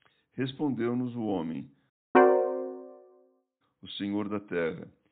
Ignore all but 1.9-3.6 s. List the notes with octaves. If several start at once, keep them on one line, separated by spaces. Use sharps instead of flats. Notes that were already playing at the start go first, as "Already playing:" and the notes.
C4 F#4 A#4 C5 D5